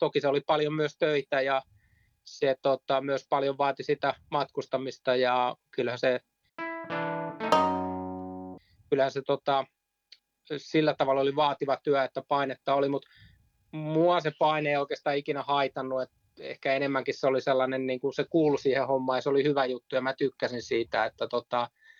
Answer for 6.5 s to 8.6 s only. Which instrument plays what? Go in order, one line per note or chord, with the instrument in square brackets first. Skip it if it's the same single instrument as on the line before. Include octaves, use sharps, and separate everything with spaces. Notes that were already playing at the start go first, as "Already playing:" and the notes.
[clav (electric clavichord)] E4
E3 D4
A3 D#4
[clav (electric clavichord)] F#2 [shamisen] D#4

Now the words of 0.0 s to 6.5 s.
Toki se oli paljon myös töitä ja se tota, myös paljon vaati sitä matkustamista ja kyllähän se,